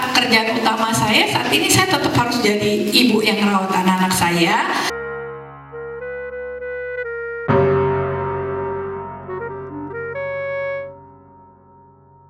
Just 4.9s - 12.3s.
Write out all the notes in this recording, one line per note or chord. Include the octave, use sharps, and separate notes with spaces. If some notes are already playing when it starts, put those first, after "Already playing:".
Already playing: C#2 A#4
A#4
B4
B4
B4
B4
A#4
G1 F#2 C#3 G3 C#4 G4
F#4
A#4
G4
D4
G4
A#4
C#5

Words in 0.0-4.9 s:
kerjaan utama saya saat ini saya tetap harus jadi ibu yang merawat anak-anak saya